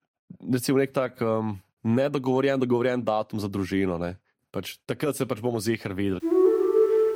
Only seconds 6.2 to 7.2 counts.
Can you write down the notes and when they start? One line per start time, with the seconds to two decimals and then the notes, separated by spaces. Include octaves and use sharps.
6.23 E4
6.31 F#4
6.45 A4
6.60 G4
6.74 A4
6.88 A4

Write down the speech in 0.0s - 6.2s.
recimo, nek tak um, nedogovorjen, dogovorjen datum za družino. Ne. Pač, takrat se pač bomo zihar videli.